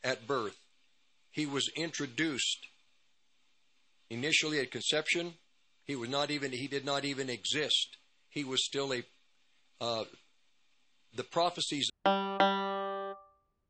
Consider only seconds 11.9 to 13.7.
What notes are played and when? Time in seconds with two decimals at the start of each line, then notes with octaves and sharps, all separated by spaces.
12.06 G3
12.40 G3